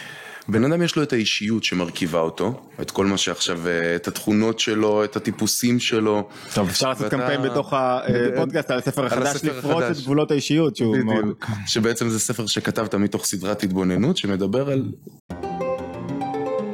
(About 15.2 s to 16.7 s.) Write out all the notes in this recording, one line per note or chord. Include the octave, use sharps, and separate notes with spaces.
F2
G4
C5
F2
A#2
C#3
G5
A4
C5
G#3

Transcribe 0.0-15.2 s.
בן אדם יש לו את האישיות שמרכיבה אותו, את כל מה שעכשיו, אה, את התכונות שלו, את הטיפוסים שלו. טוב, אפשר לעשות קמפיין בתוך הפודקאסט על הספר החדש, לפרוץ את. גבולות האישיות, שהוא מאוד... שבעצם זה ספר שכתבת מתוך סדרת התבוננות שמדבר על